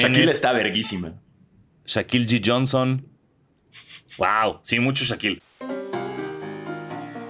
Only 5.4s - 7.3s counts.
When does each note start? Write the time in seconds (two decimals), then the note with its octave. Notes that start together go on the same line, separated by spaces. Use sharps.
5.61 C4
5.69 G3 C#4
5.93 C2 F4
6.05 G#4
6.17 D#3 G4
6.42 G#1
6.66 D#3 F4
6.90 A#1
7.15 A#3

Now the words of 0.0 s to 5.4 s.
Shakila está verguísima. Shaquille G. Johnson. Wow, sí, mucho Shaquille.